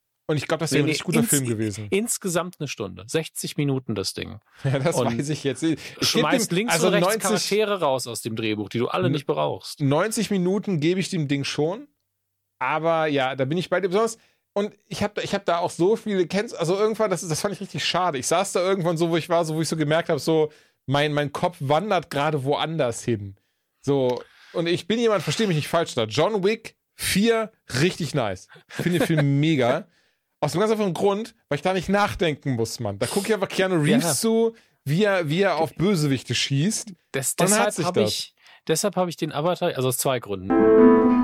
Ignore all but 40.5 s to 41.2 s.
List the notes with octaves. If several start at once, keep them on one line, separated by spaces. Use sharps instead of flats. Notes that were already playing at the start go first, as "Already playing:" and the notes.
Already playing: C4 E4 A4
A3
B3
B3